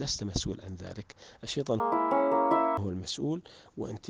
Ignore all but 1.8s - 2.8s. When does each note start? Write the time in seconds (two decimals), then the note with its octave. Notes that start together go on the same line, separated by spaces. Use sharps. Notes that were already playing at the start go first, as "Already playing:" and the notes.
Already playing: G#3 A#3
1.92 E4
2.11 C#4
2.31 A#3
2.51 E4 E5